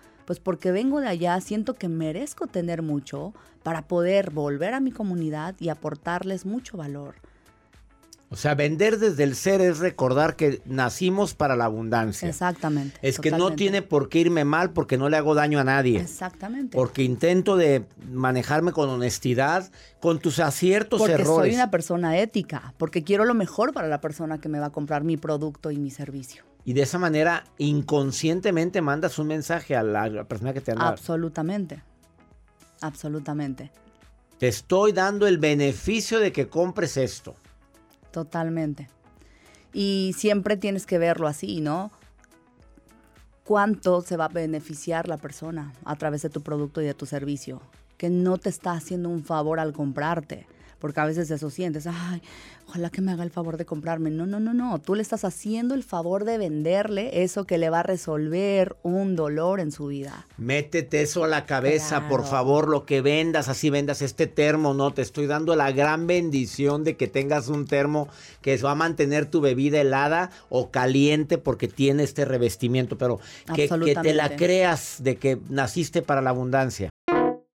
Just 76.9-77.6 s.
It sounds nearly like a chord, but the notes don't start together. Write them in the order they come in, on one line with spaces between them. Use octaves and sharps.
F4 D#3 B3